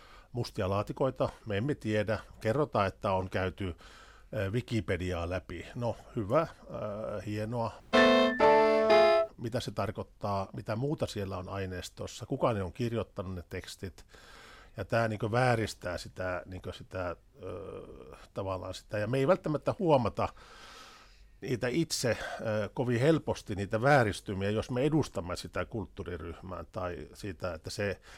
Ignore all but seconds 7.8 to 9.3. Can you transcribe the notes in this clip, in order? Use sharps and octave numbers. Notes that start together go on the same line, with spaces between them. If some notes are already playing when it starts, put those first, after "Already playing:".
A3 B3 C5 A6
A3 D4 A4 D5 A5
F4 G#4 E5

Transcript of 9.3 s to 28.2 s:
Mitä se tarkoittaa, mitä muuta siellä on aineistossa, kuka ne on kirjoittanut ne tekstit. Ja tämä niin vääristää sitä, niin sitä äh, tavallaan sitä. Ja me ei välttämättä huomata niitä itse kovin helposti, niitä vääristymiä, jos me edustamme sitä kulttuuriryhmää tai siitä, että se